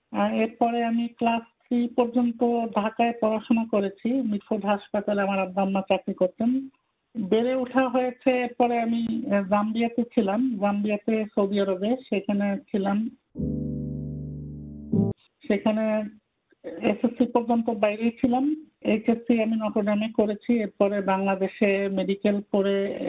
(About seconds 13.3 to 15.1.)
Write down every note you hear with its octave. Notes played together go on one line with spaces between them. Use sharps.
D2 D3 G3 B3 D4
A2 G3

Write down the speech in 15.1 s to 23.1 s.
সেখানে এসএসসি পর্যন্ত বাইরে ছিলাম। এইচএসসি আমি নটরডামে করেছি। এরপরে বাংলাদেশে মেডিকেল পড়ে